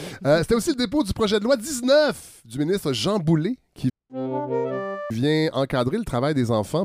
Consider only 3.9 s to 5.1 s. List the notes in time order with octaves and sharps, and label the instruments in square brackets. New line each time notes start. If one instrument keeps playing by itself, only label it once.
[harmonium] C3 C4
D4
C3
A#4
E5
G3 D5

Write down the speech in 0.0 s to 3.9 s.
Euh, C'était aussi le dépôt du projet de loi 19 du ministre Jean Boulet qui